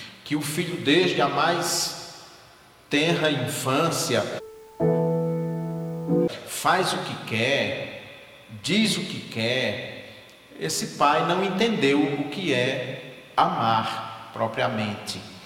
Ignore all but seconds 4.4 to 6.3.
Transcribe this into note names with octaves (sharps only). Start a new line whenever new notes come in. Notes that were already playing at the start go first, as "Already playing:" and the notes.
Already playing: A4
E3 B3 E4 A4
D3 F3 B3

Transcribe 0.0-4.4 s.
que o filho desde a mais tenra infância